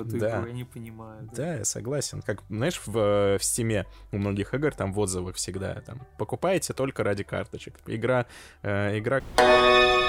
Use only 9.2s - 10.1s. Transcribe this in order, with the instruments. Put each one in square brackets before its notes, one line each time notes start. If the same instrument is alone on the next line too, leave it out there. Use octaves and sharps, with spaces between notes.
[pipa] B2 [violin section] F#4 D#6 A6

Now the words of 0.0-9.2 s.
эту да. игру? Я не понимаю. Да. да, я согласен. Как, знаешь, в, э, в Steam у многих игр там в отзывах всегда там покупаете только ради карточек. Игра, э, игра